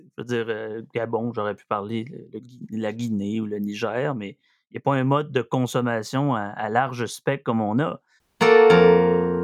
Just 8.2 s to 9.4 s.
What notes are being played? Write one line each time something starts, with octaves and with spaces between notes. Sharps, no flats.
A#3 F#4 A4 D5
F2 A#4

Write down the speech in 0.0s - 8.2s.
veux dire, euh, Gabon, j'aurais pu parler la Guinée ou le Niger, mais il n'y a pas un mode de consommation à, large spectre comme on a.